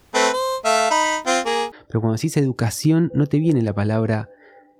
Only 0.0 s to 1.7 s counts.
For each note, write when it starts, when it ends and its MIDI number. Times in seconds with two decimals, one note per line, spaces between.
0.14 0.28 57
0.14 0.28 60
0.14 0.28 71
0.33 0.56 72
0.65 0.89 57
0.65 0.89 76
0.65 0.89 77
0.90 1.17 63
0.90 1.17 83
1.27 1.39 60
1.27 1.39 65
1.46 1.64 58
1.46 1.64 68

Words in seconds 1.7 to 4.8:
Pero cuando decís educación, no te viene la palabra